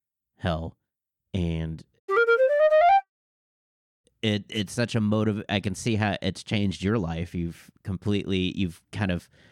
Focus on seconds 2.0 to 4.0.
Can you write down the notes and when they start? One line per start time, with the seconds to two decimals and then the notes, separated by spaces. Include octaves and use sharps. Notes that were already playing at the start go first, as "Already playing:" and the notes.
2.08 G4
2.16 A#4
2.26 A#4
2.38 C5
2.48 D5
2.59 D#5
2.70 D#5
2.81 F5
2.88 G5